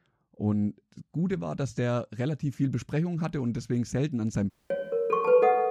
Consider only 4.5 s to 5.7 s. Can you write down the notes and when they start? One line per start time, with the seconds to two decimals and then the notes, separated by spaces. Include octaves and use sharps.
4.70 C#5
4.92 A#4
5.10 A4 C#6
5.24 B4 A5
5.42 A4 D#5 F#5 D#6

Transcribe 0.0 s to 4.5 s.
Und das Gute war, dass der relativ viel Besprechung hatte und deswegen selten an seinem